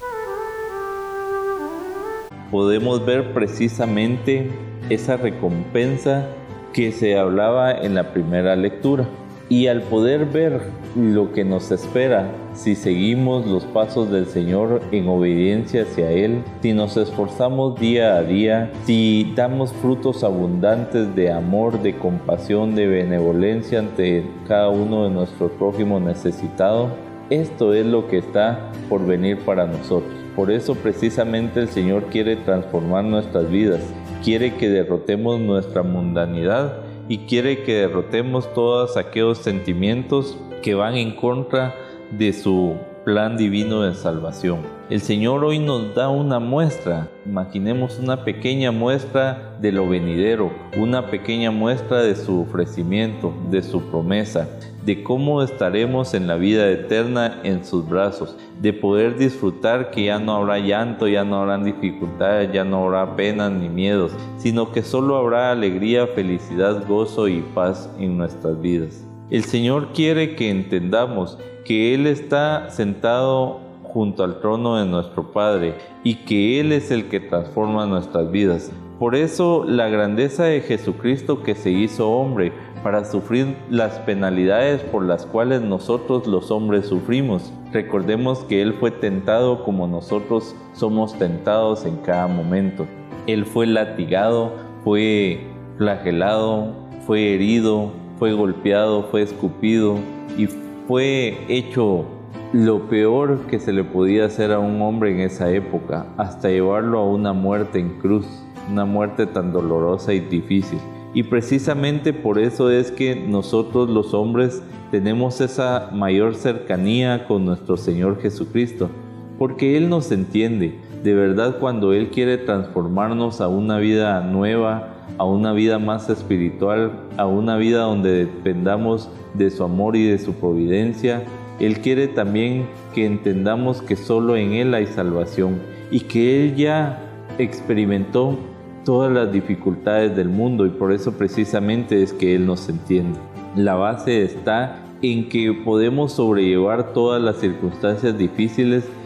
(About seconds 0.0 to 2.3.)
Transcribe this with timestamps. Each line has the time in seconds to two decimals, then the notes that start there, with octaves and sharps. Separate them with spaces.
0.01 B4
0.14 A4
0.26 G4
0.38 A4
0.69 G4
1.59 D4
1.70 E4
1.81 F#4
1.93 G4
2.04 A4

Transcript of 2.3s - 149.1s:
podemos ver precisamente esa recompensa que se hablaba en la primera lectura. Y al poder ver lo que nos espera si seguimos los pasos del Señor en obediencia hacia Él, si nos esforzamos día a día, si damos frutos abundantes de amor, de compasión, de benevolencia ante cada uno de nuestros prójimos necesitados, esto es lo que está por venir para nosotros. Por eso precisamente el Señor quiere transformar nuestras vidas, quiere que derrotemos nuestra mundanidad y quiere que derrotemos todos aquellos sentimientos que van en contra de su plan divino de salvación. El Señor hoy nos da una muestra, imaginemos una pequeña muestra de lo venidero, una pequeña muestra de su ofrecimiento, de su promesa, de cómo estaremos en la vida eterna en sus brazos, de poder disfrutar que ya no habrá llanto, ya no habrán dificultades, ya no habrá penas ni miedos, sino que solo habrá alegría, felicidad, gozo y paz en nuestras vidas. El Señor quiere que entendamos que Él está sentado junto al trono de nuestro Padre y que Él es el que transforma nuestras vidas. Por eso la grandeza de Jesucristo que se hizo hombre, para sufrir las penalidades por las cuales nosotros los hombres sufrimos. Recordemos que Él fue tentado como nosotros somos tentados en cada momento. Él fue latigado, fue flagelado, fue herido, fue golpeado, fue escupido y fue hecho lo peor que se le podía hacer a un hombre en esa época, hasta llevarlo a una muerte en cruz, una muerte tan dolorosa y difícil. Y precisamente por eso es que nosotros los hombres tenemos esa mayor cercanía con nuestro Señor Jesucristo, porque Él nos entiende. De verdad cuando Él quiere transformarnos a una vida nueva, a una vida más espiritual, a una vida donde dependamos de su amor y de su providencia, Él quiere también que entendamos que solo en Él hay salvación y que Él ya experimentó todas las dificultades del mundo y por eso precisamente es que Él nos entiende. La base está en que podemos sobrellevar todas las circunstancias difíciles,